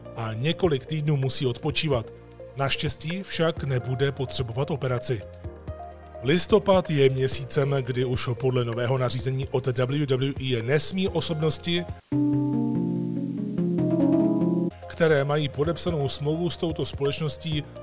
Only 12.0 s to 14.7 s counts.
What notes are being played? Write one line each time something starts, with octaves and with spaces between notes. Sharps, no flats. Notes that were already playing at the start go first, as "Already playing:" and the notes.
C3 D4
C3
A#3
F3
C3
C#4
G#3
F3
C3 D#4
E4
C#4 D#4
E4
G#3 D#4
F3